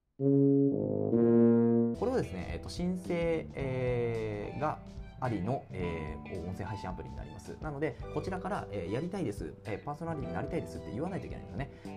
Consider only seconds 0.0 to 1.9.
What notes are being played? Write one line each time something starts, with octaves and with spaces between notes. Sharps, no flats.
C#3
G#1
A#2